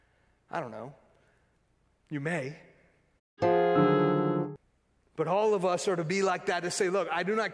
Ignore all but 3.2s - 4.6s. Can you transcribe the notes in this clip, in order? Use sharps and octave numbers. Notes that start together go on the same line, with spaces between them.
F3 F4 G#4 F5 F#5
D3 D#3 F#3 E6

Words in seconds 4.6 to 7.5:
But all of us are to be like that to say, look, I do not